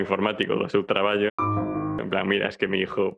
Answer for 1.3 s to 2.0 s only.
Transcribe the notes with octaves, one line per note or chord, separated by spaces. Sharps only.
G#2 D6
G#1
D#3